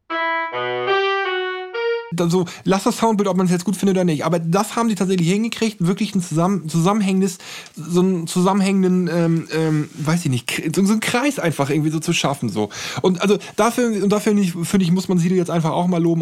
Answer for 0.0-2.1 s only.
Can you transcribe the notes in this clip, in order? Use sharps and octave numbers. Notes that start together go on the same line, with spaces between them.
E4
B2
G4
F#4
A#4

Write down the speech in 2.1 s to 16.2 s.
so, lass das Soundbild, ob man es jetzt gut findet oder nicht, aber das haben die tatsächlich hingekriegt, wirklich ein zusammen, zusammenhängendes, so einen zusammenhängenden, ähm, ähm, weiß ich nicht, so, so einen Kreis einfach irgendwie so zu schaffen, so. Und also dafür, und dafür finde ich, muss man Sido jetzt einfach auch mal loben,